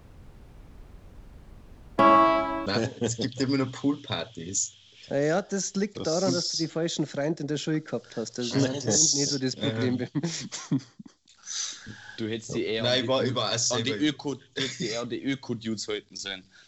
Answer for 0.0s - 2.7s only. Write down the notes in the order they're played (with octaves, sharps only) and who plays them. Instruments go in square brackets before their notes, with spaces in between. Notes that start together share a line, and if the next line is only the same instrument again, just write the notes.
[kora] C#4 [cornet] E4